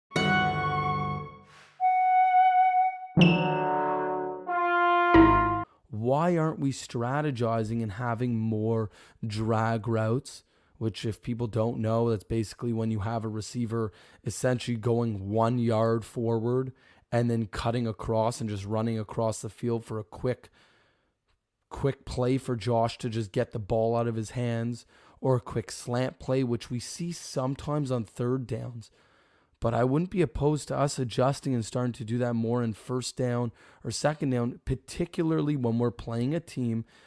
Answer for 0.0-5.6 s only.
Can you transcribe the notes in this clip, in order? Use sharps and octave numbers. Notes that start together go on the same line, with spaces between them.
G1 D2 D#3 G3 F#5 C#6
F#5
D2 D#3 F3 F#3 E7
F4
G#1 E4 A#5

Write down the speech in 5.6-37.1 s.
why aren't we strategizing and having more drag routes? Which, if people don't know, that's basically when you have a receiver essentially going one yard forward and then cutting across and just running across the field for a quick, quick play for Josh to just get the ball out of his hands or a quick slant play, which we see sometimes on third downs but I wouldn't be opposed to us adjusting and starting to do that more in first down or second down, particularly when we're playing a team